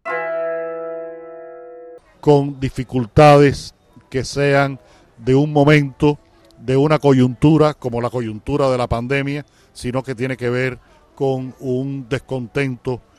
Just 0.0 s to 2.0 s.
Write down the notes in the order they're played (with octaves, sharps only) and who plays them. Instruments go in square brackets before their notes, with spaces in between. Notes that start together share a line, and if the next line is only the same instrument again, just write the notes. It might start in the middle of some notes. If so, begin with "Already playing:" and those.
[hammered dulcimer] E3 F4 E5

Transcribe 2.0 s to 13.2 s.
con dificultades que sean de un momento, de una coyuntura, como la coyuntura de la pandemia, sino que tiene que ver con un descontento